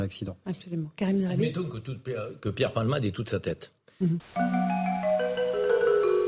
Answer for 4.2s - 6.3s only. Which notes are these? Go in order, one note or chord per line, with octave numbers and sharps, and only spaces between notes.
F#3 B3 F5
F#5
G#5
F#5
D#5
B4
B4
G#4
B4
A#4
A#4
G#4
F#4